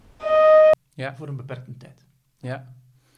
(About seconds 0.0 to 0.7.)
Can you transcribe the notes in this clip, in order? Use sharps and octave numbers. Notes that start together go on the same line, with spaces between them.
D#5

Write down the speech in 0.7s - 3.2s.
ja, Voor een beperkte tijd. ja.